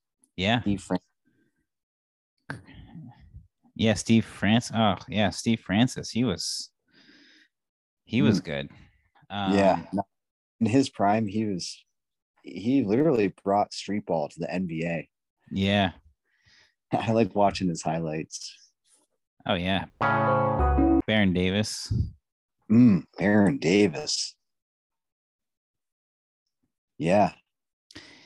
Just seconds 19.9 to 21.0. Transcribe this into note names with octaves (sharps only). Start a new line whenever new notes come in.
A2 C#3 C#4
C5
C#2 F#4 B4 D#6
C#4 E4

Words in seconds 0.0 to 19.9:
Yeah. Steve Francis. Yeah, Steve Francis. Oh, yeah, Steve Francis. He was he was good. Um, yeah, in his prime, he was he literally brought street ball to the NBA. Yeah. I like watching his highlights. Oh yeah.